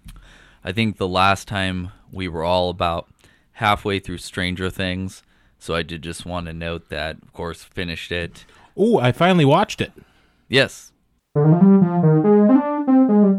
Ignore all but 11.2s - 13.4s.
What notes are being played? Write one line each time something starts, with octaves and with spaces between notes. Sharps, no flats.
D3
D#3
F3
G3
F3
D#3
G#3
C4
D4
C4
G#3
G3